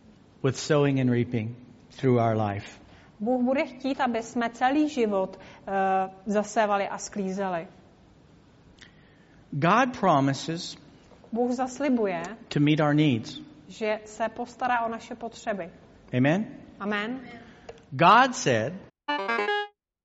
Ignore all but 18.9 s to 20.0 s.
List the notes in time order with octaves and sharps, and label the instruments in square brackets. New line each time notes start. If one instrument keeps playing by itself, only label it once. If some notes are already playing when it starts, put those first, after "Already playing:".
[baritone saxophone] D4
G3
A#3
G#3
G#4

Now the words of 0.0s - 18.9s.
with sowing and reaping through our life. Bůh bude chtít, aby jsme celý život uh, zasévali a sklízeli. God promises Bůh zaslibuje, to meet our needs. že se postará o naše potřeby. Amen? Amen. God said,